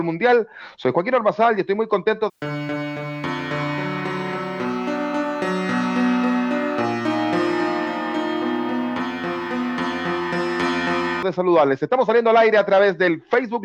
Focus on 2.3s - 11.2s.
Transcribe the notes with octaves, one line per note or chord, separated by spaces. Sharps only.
D3
D3
D3
F2
D3
F#3
F#3
F#3
B2
D4
D4
F#3
B2
B3
B3
D4
A#2
D#4
F3
D#4
D#4
D#4
B3
B3
F2
F3
B3
F2
F3
F3
F2
F3